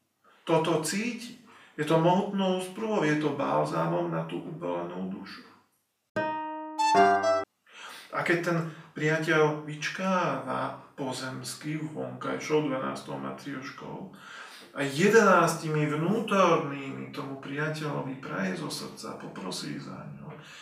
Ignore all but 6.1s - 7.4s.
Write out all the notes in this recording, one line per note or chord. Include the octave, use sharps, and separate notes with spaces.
D#4
A5
G2 G4 F5
E5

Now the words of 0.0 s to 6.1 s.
Toto cíti. Je to mohutnou sprúvou, je to balzámom na tú ubelenú dušu.